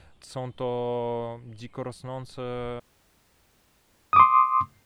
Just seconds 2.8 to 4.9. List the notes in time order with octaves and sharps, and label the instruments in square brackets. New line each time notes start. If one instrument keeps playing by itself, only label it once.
[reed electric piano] D#6
D6
C6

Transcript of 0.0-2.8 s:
Są to dziko rosnące,